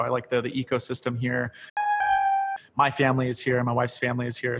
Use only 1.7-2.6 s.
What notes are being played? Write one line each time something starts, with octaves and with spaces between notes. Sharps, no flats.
G#5
G5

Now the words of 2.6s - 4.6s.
My family is here, my wife's family is here.